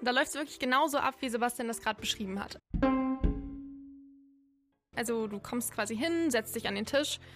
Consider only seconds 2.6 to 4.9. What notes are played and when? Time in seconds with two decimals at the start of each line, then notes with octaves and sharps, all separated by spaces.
2.74 B3
2.82 C4
3.24 C#4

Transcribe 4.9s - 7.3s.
Also du kommst quasi hin, setzt dich an den Tisch,